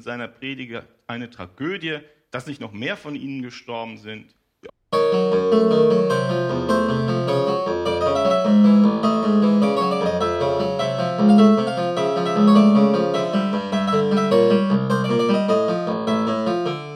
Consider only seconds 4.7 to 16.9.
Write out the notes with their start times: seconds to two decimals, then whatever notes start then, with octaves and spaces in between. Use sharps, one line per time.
4.93 D#3 C#5
5.12 F#3
5.32 F#2
5.52 A3
5.71 D#3
5.90 F#3
6.10 C3 C5
6.29 F3
6.50 E2
6.69 A3 C5
6.89 C3
7.08 F3
7.27 C#3 C#5
7.47 F#3
7.66 F2
7.86 F2 D5
8.01 D#5
8.06 C#3
8.15 E5
8.25 F#3
8.30 E5
8.45 G#2
8.64 E3
8.84 A1
9.03 A3 D#5
9.23 G#2
9.42 E3
9.62 C#3 D5
9.77 F#3 C#5
9.91 D5
10.01 F2 D#5
10.21 F2 E5
10.41 C#3
10.60 F#3
10.79 C3 E5
10.99 F3
11.19 C#2
11.29 F5
11.38 A3 E5
11.58 C3
11.67 F5
11.77 F3
11.97 C#3 E5
12.16 F3
12.26 E5
12.36 C#2
12.47 C#5
12.55 A3 D5
12.75 C#3
12.94 F3
13.14 D3 E5
13.33 G3
13.53 G2
13.72 G2 E5
13.88 E5
13.93 D3
14.11 G3
14.17 E5
14.31 A#2 C#5
14.50 G3
14.70 C2
14.90 C2 C5
15.04 D5
15.09 A#2
15.19 D5
15.29 G3
15.34 D#5
15.49 A2 D#5
15.68 F3
15.87 A1
16.07 A1 E5
16.27 A2
16.47 F3
16.66 D3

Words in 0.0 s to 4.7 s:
seiner Prediger eine Tragödie, dass nicht noch mehr von ihnen gestorben sind. Die